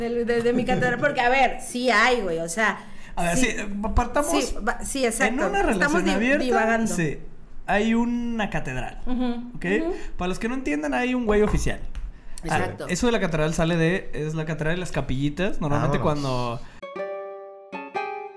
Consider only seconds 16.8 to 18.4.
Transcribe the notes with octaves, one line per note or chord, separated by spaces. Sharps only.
C#5
G4 D5
C#4 G#4 A5
G4 G#4 G5 G#5